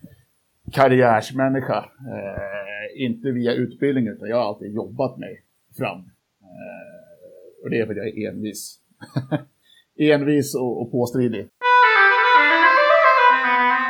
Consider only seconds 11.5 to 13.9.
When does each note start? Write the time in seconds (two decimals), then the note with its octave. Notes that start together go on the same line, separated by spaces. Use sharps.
11.63 B4
11.83 A4
11.96 G4
12.10 B4
12.17 A4
12.23 B4
12.36 D4
12.50 E4
12.63 C5
12.77 D5
12.90 E5
13.03 C5
13.17 B4
13.31 C4
13.44 B3
13.57 B3
13.71 C4